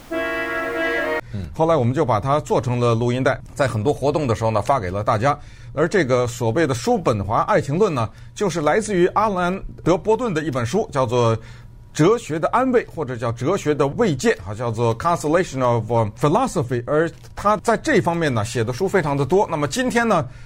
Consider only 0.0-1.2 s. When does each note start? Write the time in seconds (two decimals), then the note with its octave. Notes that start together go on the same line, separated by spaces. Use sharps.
0.10 C#4 E4 F4 A#4 E5
0.71 E4 E5
0.96 D5
1.02 D#4 D#5